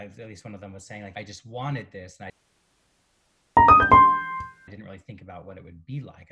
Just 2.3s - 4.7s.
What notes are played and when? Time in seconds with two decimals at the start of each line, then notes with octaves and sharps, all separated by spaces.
3.57 A#5
3.68 D#6
3.80 G6
3.92 C6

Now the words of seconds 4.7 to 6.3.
didn't really think about what it would be like.